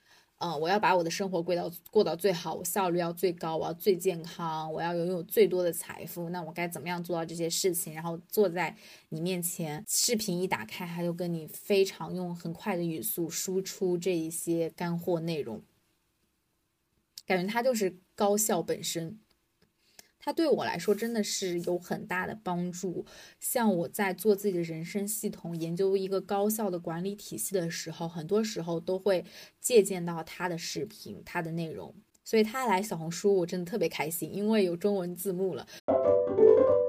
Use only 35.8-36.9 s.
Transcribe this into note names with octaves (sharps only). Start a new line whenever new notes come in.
C5 E5
B4 D5
G4
A4
B4
C5
B4 D5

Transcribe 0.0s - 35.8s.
嗯，我要把我的生活过到过到最好，我效率要最高，我要最健康，我要拥有最多的财富。那我该怎么样做到这些事情？然后坐在你面前，视频一打开，他就跟你非常用很快的语速输出这一些干货内容，感觉他就是高效本身。它对我来说真的是有很大的帮助。像我在做自己的人生系统、研究一个高效的管理体系的时候，很多时候都会借鉴到他的视频、他的内容。所以他来小红书，我真的特别开心，因为有中文字幕了。